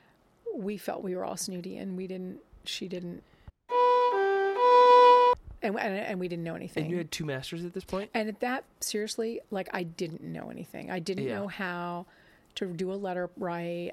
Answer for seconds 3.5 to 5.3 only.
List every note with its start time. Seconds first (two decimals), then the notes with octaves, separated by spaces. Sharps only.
3.71 B4
4.15 G4
4.59 B4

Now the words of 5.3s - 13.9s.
and and, and we didn't know anything. And you had two masters at this point. And at that, seriously, like I didn't know anything. I didn't Yeah. know how to do a letter right.